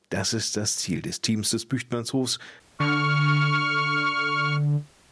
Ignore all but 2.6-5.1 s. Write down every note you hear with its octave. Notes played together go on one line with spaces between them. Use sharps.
D3 C#6 F6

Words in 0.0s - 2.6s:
Das ist das Ziel des Teams des Büchtmannshofs,